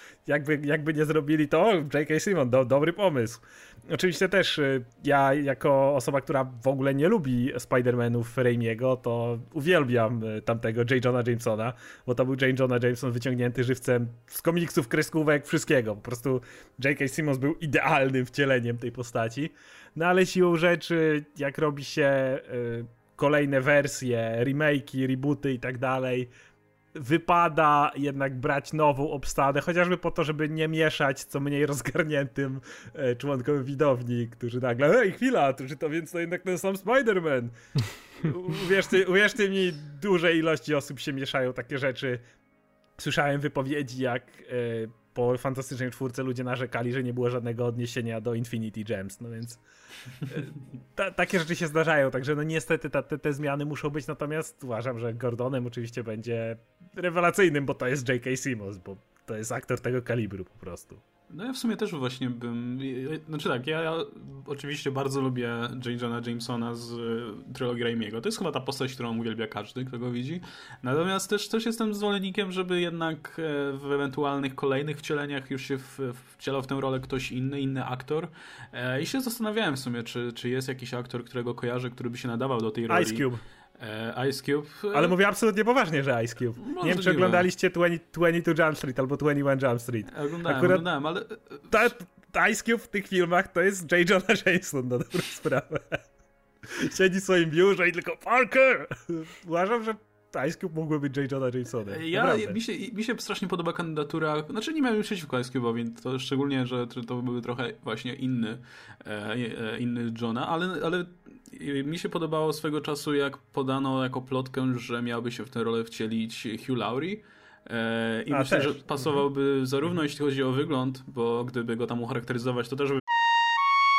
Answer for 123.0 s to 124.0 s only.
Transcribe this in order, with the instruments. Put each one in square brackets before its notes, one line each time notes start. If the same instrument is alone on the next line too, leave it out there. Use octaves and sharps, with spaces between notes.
[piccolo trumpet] A#5
C#6